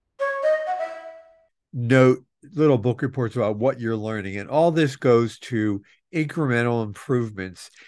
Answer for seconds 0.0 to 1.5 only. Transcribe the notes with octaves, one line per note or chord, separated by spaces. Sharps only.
C#5
D#5
F#5
E5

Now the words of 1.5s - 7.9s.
note little book reports about what you're learning. And all this goes to incremental improvements.